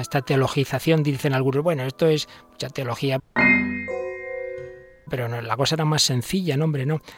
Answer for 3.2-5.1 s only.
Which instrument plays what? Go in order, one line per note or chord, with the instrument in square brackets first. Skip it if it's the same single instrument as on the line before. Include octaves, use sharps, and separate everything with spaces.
[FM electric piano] F2 G3 B3 [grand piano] A#6 C7 D#7
[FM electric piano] F#4 B4 C5